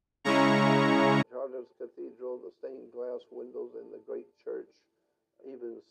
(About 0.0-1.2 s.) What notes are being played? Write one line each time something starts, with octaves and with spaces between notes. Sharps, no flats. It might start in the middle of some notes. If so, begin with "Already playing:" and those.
C#3 G#3 C#4 E4 A#5 C#6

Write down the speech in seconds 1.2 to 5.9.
Chartres Cathedral, the stained glass windows in the great church even